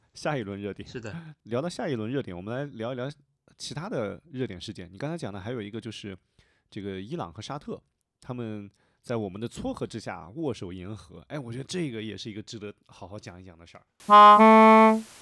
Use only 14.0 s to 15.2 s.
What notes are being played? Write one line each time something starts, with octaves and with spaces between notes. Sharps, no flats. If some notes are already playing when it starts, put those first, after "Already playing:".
G#3
A3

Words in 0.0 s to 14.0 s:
下一轮热点。是的，聊到下一轮热点，我们来聊一聊其他的热点事件。你刚才讲的还有一个就是这个伊朗和沙特，他们在我们的撮合之下握手言和。哎，我觉得这个也是一个值得好好讲一讲的事儿。